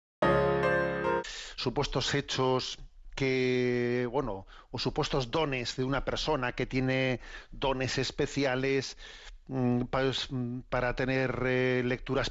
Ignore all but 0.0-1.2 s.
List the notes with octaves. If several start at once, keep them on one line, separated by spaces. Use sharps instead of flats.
C#2 C#3 F3 G#3 C#5 D#5
C5 D5
A#4 C5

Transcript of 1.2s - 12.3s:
Supuestos hechos que, bueno, o supuestos dones de una persona que tiene dones especiales, pues, para tener eh, lecturas